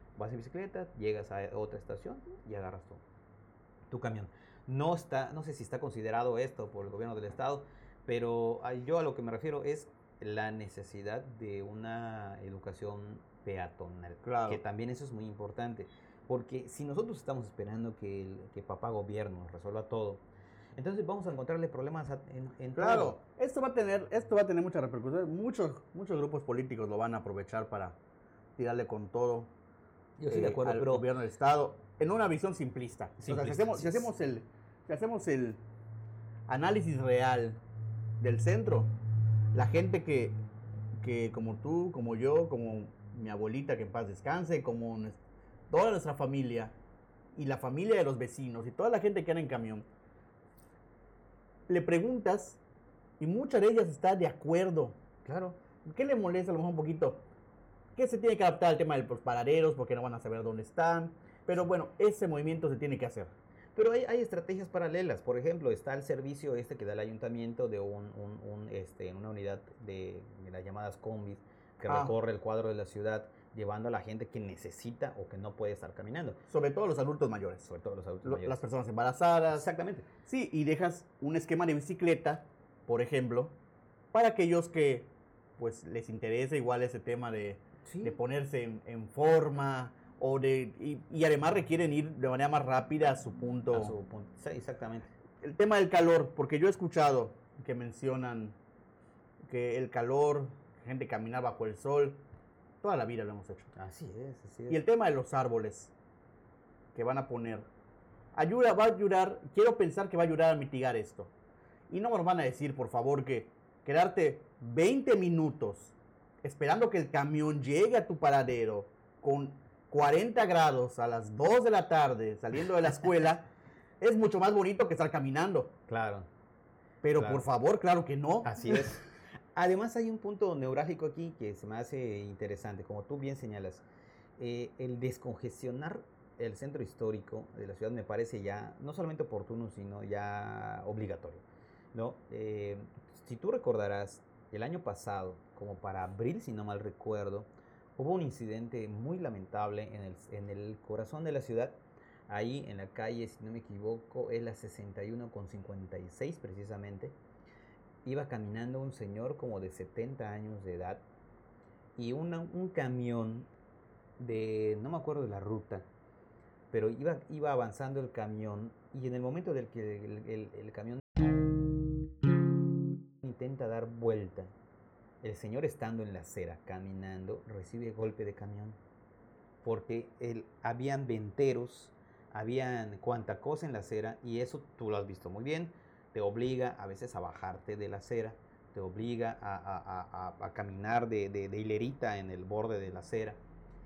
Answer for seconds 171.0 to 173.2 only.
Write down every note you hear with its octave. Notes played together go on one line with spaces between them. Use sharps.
C2 D#3
C#3 F3